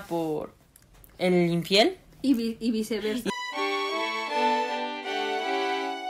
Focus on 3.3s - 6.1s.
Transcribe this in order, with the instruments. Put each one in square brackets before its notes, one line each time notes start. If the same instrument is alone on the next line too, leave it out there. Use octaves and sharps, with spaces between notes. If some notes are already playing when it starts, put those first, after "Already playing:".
Already playing: [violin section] B5
D4 G4 C#6
A3 E4 A4
B3 D4 A4 A5
D4 G4
A3 D4 G4 F#5
C#4 E4 G4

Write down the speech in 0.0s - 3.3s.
por el infiel Y, vi- y viceversa.